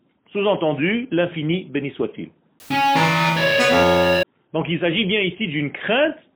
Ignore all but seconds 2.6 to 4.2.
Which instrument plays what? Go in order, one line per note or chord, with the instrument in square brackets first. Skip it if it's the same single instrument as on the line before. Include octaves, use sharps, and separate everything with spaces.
[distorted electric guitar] C#4
[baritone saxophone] E3 [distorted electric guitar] D5 A#5
[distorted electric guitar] C#5 D5
[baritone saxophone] B3
F2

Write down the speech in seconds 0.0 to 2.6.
sous-entendu, l'infini béni soit-il.